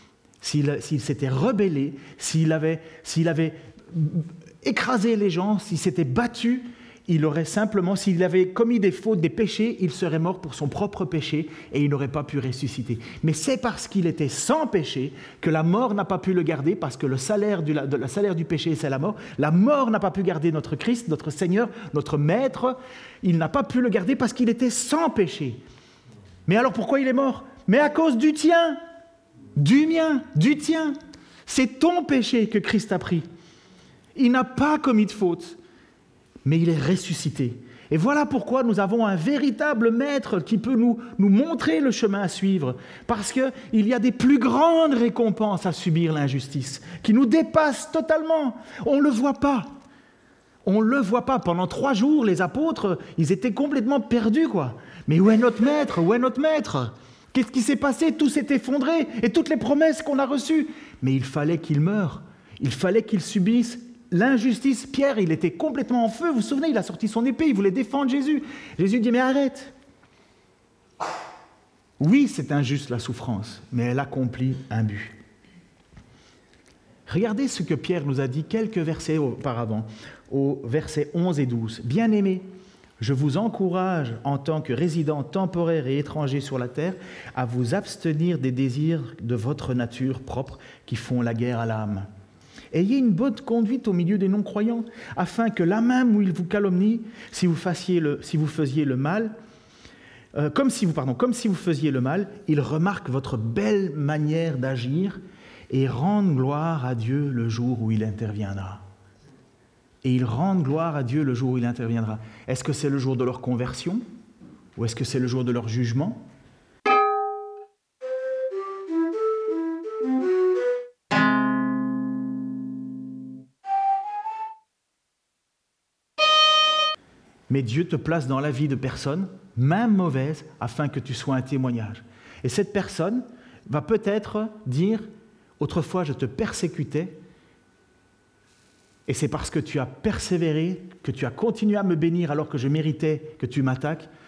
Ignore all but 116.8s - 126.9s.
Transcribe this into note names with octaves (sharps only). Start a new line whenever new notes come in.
G#4 G5
C5
G4
E4
A4
E4
A4
C4
F#4
B4
C3 G#3
G5
G#5
A5
D#5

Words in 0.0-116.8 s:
S'il s'était rebellé, s'il avait, écrasé les gens, s'il s'était battu, il aurait simplement, s'il avait commis des fautes, des péchés, il serait mort pour son propre péché et il n'aurait pas pu ressusciter. Mais c'est parce qu'il était sans péché que la mort n'a pas pu le garder, parce que le salaire du, péché, c'est la mort. La mort n'a pas pu garder notre Christ, notre Seigneur, notre Maître. Il n'a pas pu le garder parce qu'il était sans péché. Mais alors pourquoi il est mort? Mais à cause du tien, du mien, du tien. C'est ton péché que Christ a pris. Il n'a pas commis de faute mais il est ressuscité. Et voilà pourquoi nous avons un véritable maître qui peut nous, montrer le chemin à suivre. Parce qu'il y a des plus grandes récompenses à subir l'injustice, qui nous dépassent totalement. On ne le voit pas. On ne le voit pas. Pendant trois jours, les apôtres, ils étaient complètement perdus, quoi. Mais où est notre maître? Où est notre maître? Qu'est-ce qui s'est passé? Tout s'est effondré. Et toutes les promesses qu'on a reçues. Mais il fallait qu'il meure. Il fallait qu'il subisse l'injustice, Pierre, il était complètement en feu. Vous vous souvenez, il a sorti son épée, il voulait défendre Jésus. Jésus dit, mais arrête. Oui, c'est injuste la souffrance, mais elle accomplit un but. Regardez ce que Pierre nous a dit quelques versets auparavant, au versets 11 et 12. Bien-aimés, je vous encourage en tant que résident temporaire et étranger sur la terre à vous abstenir des désirs de votre nature propre qui font la guerre à l'âme. Ayez une bonne conduite au milieu des non-croyants, afin que là même où ils vous calomnient, si vous, le, si vous faisiez le mal, euh, comme, si vous, pardon, comme si vous faisiez le mal, ils remarquent votre belle manière d'agir et rendent gloire à Dieu le jour où il interviendra. Et ils rendent gloire à Dieu le jour où il interviendra. Est-ce que c'est le jour de leur conversion ou est-ce que c'est le jour de leur jugement?